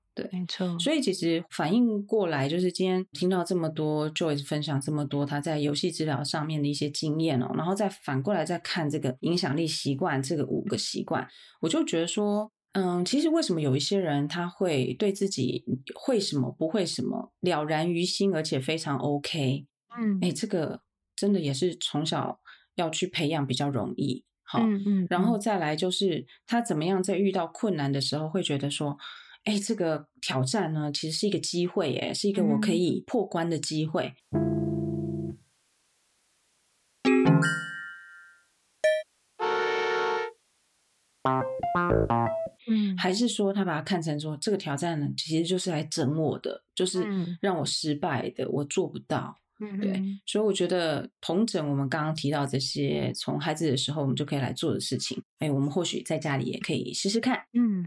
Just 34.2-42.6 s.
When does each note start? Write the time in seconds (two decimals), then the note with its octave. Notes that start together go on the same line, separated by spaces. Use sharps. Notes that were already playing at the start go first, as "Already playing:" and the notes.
34.32 F#2 D3 G#3 E4 F4
37.05 C4 F#4 G#4 D#7
37.25 D3 E3 G#3 C#4
37.42 F6 G6 A6 A#6 F#7
38.84 D#5 A6 D7
39.42 F#4 A4 A#4
41.25 C3
41.41 C5
41.63 F5
41.75 F3
41.90 A1
42.10 A#2
42.26 E5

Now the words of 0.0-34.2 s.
对，没错。所以其实反应过来，就是今天听到这么多 Joyce 分享这么多他在游戏治疗上面的一些经验哦，然后再反过来再看这个影响力习惯这个五个习惯，我就觉得说。嗯，其实为什么有一些人他会对自己会什么不会什么了然于心，而且非常 OK？嗯，哎，这个真的也是从小要去培养比较容易。好，嗯嗯，然后再来就是他怎么样在遇到困难的时候会觉得说，哎，这个挑战呢其实是一个机会，哎，是一个我可以破关的机会。